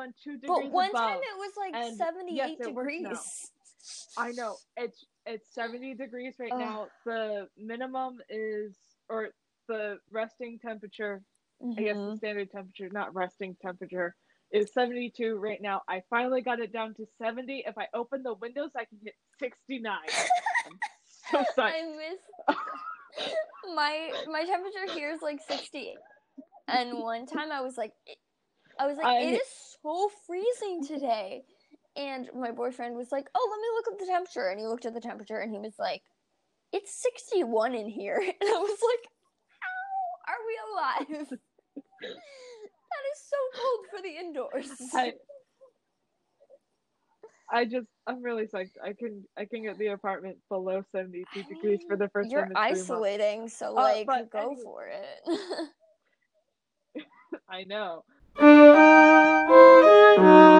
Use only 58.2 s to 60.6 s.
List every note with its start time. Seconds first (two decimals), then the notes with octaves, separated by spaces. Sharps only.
58.38 D4 D5
58.77 D#4 G5
59.48 E4 C5
59.84 G#4 D#5
60.19 F#3 D#4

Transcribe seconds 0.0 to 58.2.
and two degrees But one above. time it was like And 78 yes, it works now. degrees. I know it's it's seventy degrees right Ugh. now. The minimum is or the resting temperature. I guess the Mhm. standard temperature, not resting temperature, is seventy two right now. I finally got it down to seventy. If I open the windows, I can hit sixty nine. I'm so sorry. I miss my my temperature here is like 68. And one time I was like I was like I- it is so freezing today. And my boyfriend was like, "Oh, let me look at the temperature." And he looked at the temperature and he was like, "It's 61 in here." And I was like, "How are we alive?" is so cold for the indoors. I, I just I'm really psyched. I can I can get the apartment below seventy two I degrees for the first You're time months. isolating, so like but go anyway- for it. I know.